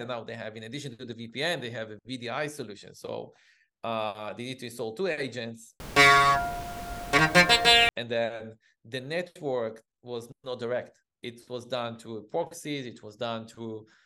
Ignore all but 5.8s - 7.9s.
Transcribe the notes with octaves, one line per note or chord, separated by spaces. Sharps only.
C#3
C#3
D#3
F3
A#3
A#3